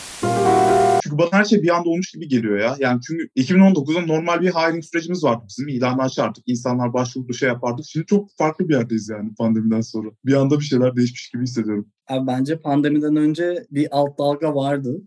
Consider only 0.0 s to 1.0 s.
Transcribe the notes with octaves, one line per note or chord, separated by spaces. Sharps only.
A#2 G3 A#3 C#4 F4
G4
E4 F#4
F4 G4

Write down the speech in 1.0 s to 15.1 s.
Çünkü bana her şey bir anda olmuş gibi geliyor ya. Yani çünkü 2019'da normal bir hiring sürecimiz vardı bizim. İlanı açardık. insanlar başvurdu şey yapardık. Şimdi çok farklı bir yerdeyiz yani pandemiden sonra. Bir anda bir şeyler değişmiş gibi hissediyorum. Abi bence pandemiden önce bir alt dalga vardı.